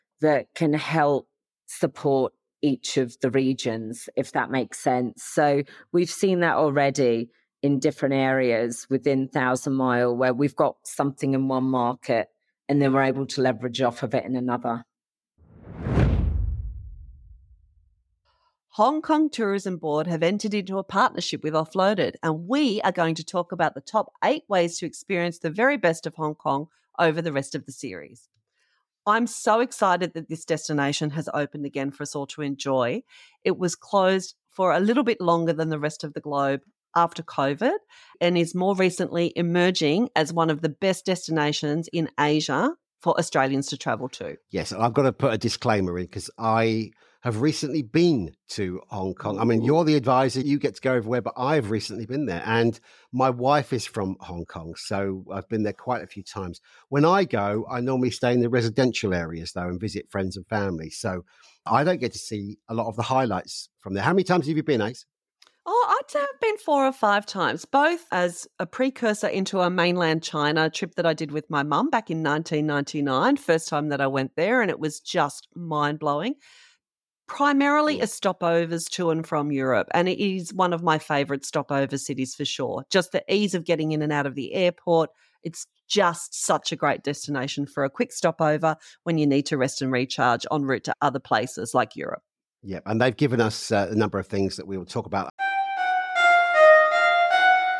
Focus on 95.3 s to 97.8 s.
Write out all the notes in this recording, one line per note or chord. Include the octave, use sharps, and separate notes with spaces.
G5
F#5
F5
D#5
F5
F#5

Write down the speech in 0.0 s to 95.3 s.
that can help support each of the regions, if that makes sense. So we've seen that already in different areas within Thousand Mile where we've got something in one market and then we're able to leverage off of it in another. Hong Kong Tourism Board have entered into a partnership with Offloaded, and we are going to talk about the top eight ways to experience the very best of Hong Kong over the rest of the series. I'm so excited that this destination has opened again for us all to enjoy. It was closed for a little bit longer than the rest of the globe after COVID and is more recently emerging as one of the best destinations in Asia for Australians to travel to. Yes, I've got to put a disclaimer in because I have recently been to Hong Kong. I mean, you're the advisor, you get to go everywhere, but I've recently been there. And my wife is from Hong Kong, so I've been there quite a few times. When I go, I normally stay in the residential areas, though, and visit friends and family. So I don't get to see a lot of the highlights from there. How many times have you been, Ace? Oh, I'd say I've been four or five times, both as a precursor into a mainland China trip that I did with my mum back in 1999, first time that I went there, and it was just mind blowing. Primarily mm. as stopovers to and from Europe, and it is one of my favourite stopover cities for sure. Just the ease of getting in and out of the airport. It's just such a great destination for a quick stopover when you need to rest and recharge en route to other places like Europe. Yep. And they've given us uh, a number of things that we will talk about.